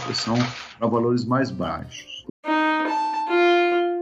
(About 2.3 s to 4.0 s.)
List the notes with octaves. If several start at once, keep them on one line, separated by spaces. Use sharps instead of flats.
D#4
A5
F4